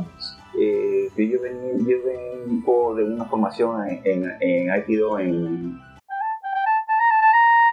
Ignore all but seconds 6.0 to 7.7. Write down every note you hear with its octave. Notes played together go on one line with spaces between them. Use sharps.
G5
A5
G5
G5
A5
A5
A#5
A5
A5
A#5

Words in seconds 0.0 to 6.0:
años. Eh, yo, ven- yo vengo de una formación en, en, en Aikido en,